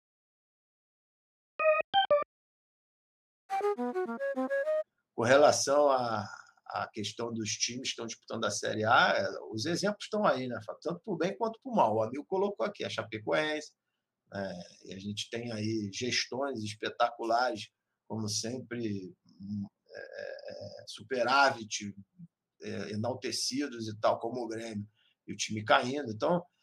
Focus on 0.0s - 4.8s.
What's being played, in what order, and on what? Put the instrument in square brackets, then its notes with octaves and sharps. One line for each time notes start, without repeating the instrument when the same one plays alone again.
[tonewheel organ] D#5
G5
D5
[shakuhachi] G5
G#4
B3
F#4
A#3
C#5
C4
C#5
D#5